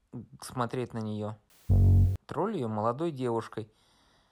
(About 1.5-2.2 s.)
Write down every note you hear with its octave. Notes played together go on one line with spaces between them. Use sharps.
F#1